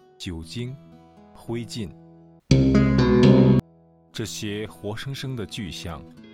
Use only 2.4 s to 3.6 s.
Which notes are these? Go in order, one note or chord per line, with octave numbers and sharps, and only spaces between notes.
C2
G#3
B2
C2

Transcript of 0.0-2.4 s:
酒精、灰烬。